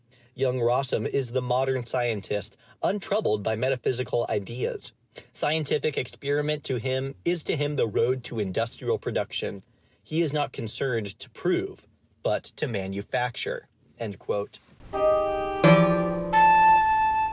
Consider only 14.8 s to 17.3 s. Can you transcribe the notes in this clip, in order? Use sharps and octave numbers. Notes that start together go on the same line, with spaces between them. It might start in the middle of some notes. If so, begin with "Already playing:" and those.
D#4 G4 G#4 D#5
E3 F3 D5
A5